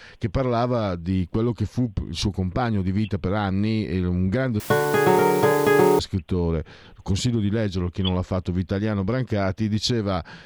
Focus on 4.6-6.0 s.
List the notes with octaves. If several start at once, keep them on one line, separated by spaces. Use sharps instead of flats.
D3 F#4
G#4
F#3
A#4
D3 G#4
G#4
F#3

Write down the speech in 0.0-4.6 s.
che parlava di quello che fu il suo compagno di vita per anni un grande